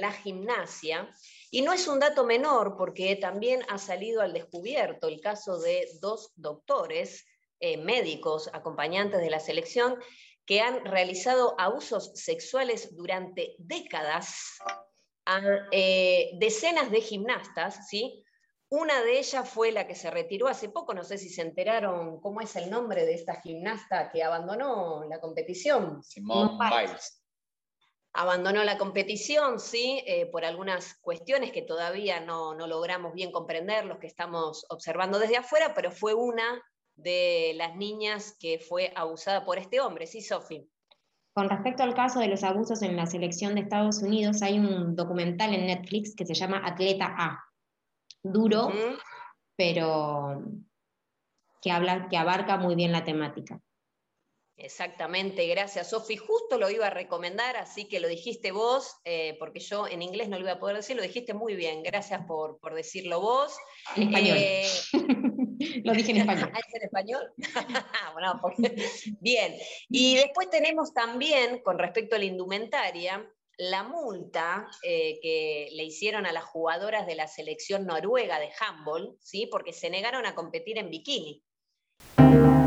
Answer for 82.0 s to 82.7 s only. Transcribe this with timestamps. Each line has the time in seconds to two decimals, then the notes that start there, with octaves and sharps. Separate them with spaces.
82.18 D2 C3 D#3 C4
82.31 A#3
82.44 C4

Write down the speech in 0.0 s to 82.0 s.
la gimnasia. Y no es un dato menor porque también ha salido al descubierto el caso de dos doctores, eh, médicos, acompañantes de la selección, que han realizado abusos sexuales durante décadas a eh, decenas de gimnastas, ¿sí? Una de ellas fue la que se retiró hace poco, no sé si se enteraron cómo es el nombre de esta gimnasta que abandonó la competición. Simone Biles. Abandonó la competición, sí, eh, por algunas cuestiones que todavía no, no logramos bien comprender los que estamos observando desde afuera, pero fue una de las niñas que fue abusada por este hombre, ¿sí, Sofi? Con respecto al caso de los abusos en la selección de Estados Unidos, hay un documental en Netflix que se llama Atleta A duro, pero que, habla, que abarca muy bien la temática. Exactamente, gracias Sofi. Justo lo iba a recomendar, así que lo dijiste vos, eh, porque yo en inglés no lo iba a poder decir, lo dijiste muy bien, gracias por, decirlo vos. En español. Eh, lo dije en español. ¿Es en español? Bien, y después tenemos también, con respecto a la indumentaria, la multa eh, que le hicieron a las jugadoras de la selección noruega de handball, ¿sí? porque se negaron a competir en bikini.